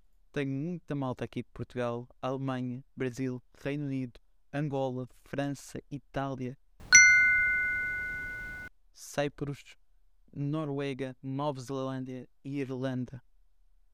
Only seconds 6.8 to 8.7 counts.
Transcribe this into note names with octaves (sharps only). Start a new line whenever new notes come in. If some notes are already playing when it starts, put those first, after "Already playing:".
F#6 C7